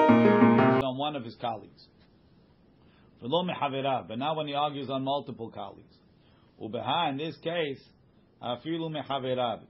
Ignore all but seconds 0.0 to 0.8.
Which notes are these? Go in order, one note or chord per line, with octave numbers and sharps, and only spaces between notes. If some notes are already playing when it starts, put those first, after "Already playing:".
Already playing: D#4 A#4
A#2
G#3
A#2
C3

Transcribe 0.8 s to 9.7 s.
on one of his colleagues. V'lo mehavirav, but now when he argues on multiple colleagues. Ubeha, in this case, afilu mehavirav,